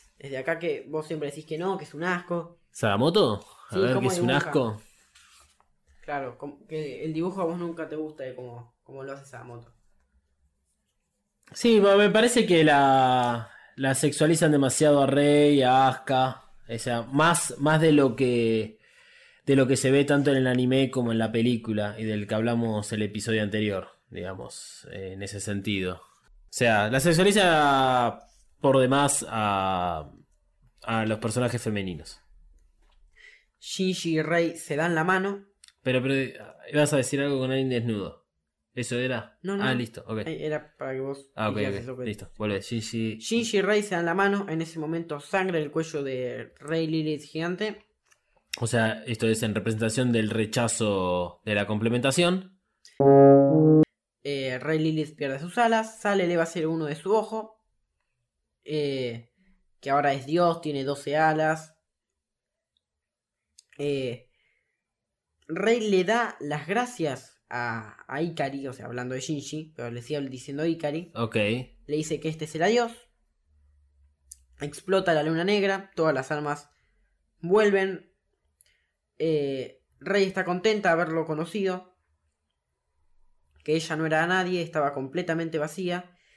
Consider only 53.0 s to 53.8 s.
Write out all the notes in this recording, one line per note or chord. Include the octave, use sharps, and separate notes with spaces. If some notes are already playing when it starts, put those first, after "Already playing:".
Already playing: C#3
D#3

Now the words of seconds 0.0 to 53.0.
desde acá que vos siempre decís que no, que es un asco. ¿Sagamoto? A Sí, ver, ¿cómo que es un asco. Claro, como que el dibujo a vos nunca te gusta de cómo, cómo lo haces a Moto. Sí, me parece que la, la sexualizan demasiado a Rey, a Asuka. O sea, más, más de lo que de lo que se ve tanto en el anime como en la película y del que hablamos el episodio anterior, digamos, eh, en ese sentido. O sea, la sexualiza por demás a, a los personajes femeninos. Shinji y Rei se dan la mano. Pero, pero, ibas a decir algo con alguien desnudo. ¿Eso era? No, no. Ah, listo, ok. Era para que vos. Ah, ok, dijeras ok, eso que- listo. Vuelve, Shinji. Shinji y Rei se dan la mano. En ese momento sangre el cuello de Rey Lilith gigante. O sea, esto es en representación del rechazo de la complementación.